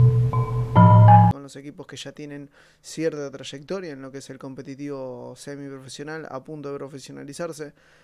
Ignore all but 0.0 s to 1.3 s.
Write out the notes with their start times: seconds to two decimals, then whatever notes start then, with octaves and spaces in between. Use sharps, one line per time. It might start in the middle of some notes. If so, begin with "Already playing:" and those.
Already playing: B2
0.33 B2
0.76 A2 F3 B5
1.08 G#5